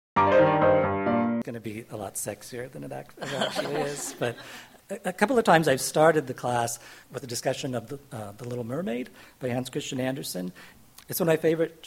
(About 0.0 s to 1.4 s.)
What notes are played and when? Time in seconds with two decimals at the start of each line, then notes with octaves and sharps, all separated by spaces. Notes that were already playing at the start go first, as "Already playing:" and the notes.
0.16 G2 A#5 D6
0.27 D5
0.32 C5 D#5
0.39 D#3
0.46 D5
0.61 G2 C5 D#5
0.83 G2
1.06 A#2 D5 F5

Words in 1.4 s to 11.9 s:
going to be a lot sexier than it actually is. But a, a, couple of times I've started the class with a discussion of the, uh, the Little Mermaid by Hans Christian Andersen. It's one of my favorite